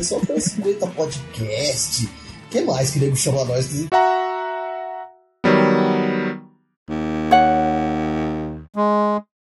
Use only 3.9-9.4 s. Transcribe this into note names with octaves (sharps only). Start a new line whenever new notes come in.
F#4 E5 F#5 A#5
D#3 F#3 G3 B3
D#2
C#5 F#5
G#3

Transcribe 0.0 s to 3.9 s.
Só pra 50 podcast. O que mais que nego chama nós?